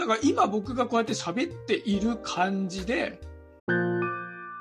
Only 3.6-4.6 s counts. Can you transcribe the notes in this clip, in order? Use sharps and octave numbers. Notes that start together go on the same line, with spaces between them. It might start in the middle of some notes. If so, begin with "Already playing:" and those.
A#2 F3 F#6 G6 A6
D6 D#7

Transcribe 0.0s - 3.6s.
だから今僕がこうやって喋っている感じで、